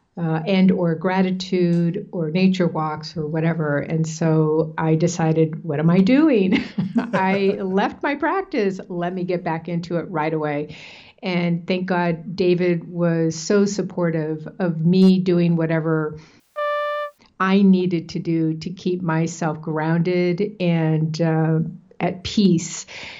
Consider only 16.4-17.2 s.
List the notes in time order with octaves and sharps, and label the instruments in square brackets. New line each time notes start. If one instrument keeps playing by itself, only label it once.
[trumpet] D5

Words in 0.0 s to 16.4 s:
uh, and or gratitude or nature walks or whatever. And so i decided what am i doing? I left my practice. Let me get back into it right away. And thank god david was so supportive of me doing whatever